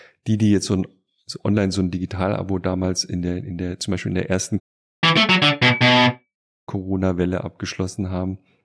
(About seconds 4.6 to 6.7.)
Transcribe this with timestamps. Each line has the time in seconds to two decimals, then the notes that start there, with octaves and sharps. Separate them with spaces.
5.03 E3
5.17 A3
5.29 F#3
5.42 D3
5.62 B2
5.81 B2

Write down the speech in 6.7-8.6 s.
Corona-Welle abgeschlossen haben,